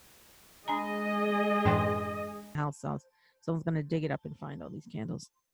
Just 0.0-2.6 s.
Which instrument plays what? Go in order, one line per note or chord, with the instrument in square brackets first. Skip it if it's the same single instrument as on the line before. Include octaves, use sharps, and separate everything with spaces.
[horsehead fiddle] G#3 G#4 [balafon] D4 G#5 A#5 [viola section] D#5
[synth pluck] F#2 A2 E3 [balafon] D4 G5 C6